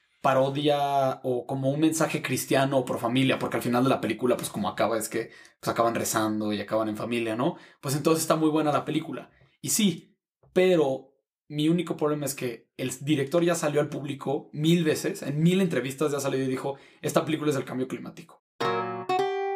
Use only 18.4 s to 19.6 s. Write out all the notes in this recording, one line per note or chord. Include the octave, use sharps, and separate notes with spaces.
A#2 F#3 A#4
F#4
G4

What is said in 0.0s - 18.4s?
parodia o como un mensaje cristiano o pro familia, porque al final de la película, pues como acaba es que pues acaban rezando y acaban en familia, ¿no? Pues entonces está muy buena la película. Y sí, pero mi único problema es que el director ya salió al público mil veces, en mil entrevistas ya salió y dijo, esta película es el cambio climático.